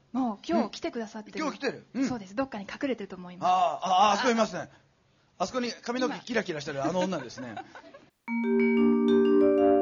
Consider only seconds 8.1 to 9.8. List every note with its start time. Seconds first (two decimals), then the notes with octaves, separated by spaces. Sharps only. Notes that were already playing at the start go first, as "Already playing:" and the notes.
8.28 A#3
8.44 G4
8.60 A#3
8.77 D4
8.93 A#3
9.08 G4
9.25 D4
9.41 D5
9.58 F5